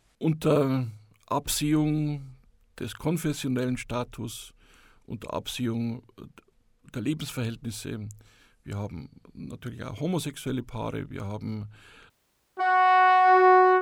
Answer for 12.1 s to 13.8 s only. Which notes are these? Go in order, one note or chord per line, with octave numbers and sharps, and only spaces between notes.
F#4